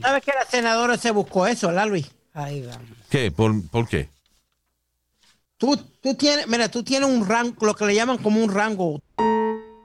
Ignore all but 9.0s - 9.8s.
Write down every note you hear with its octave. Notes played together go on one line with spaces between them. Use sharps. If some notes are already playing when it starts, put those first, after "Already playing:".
A3 A#5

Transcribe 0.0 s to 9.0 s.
¿Sabes que la senadora se buscó eso, ¿verdad, Luis? Ahí vamos. ¿Qué? ¿Por, por qué? Tú, tú tienes, mira, tú tienes un rango, lo que le llaman como un rango.